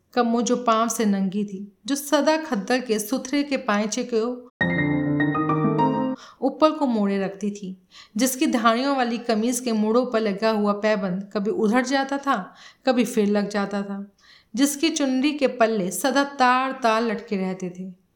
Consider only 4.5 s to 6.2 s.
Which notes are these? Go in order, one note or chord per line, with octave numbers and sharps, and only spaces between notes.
F2 A#6
C7
D3 A#6
C4
D3
D#3 A#6
D#3 D#6
D#3 D6
A3
C4 A#5
C4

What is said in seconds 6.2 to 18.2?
ऊपर को मोड़े रखती थी, जिसकी धाड़ियों वाली कमीज के मोड़ों पर लगा हुआ पैबंद कभी उधर जाता था, कभी फिर लग जाता था, जिसकी चुनरी के पल्ले सदा तार तार लटके रहते थे,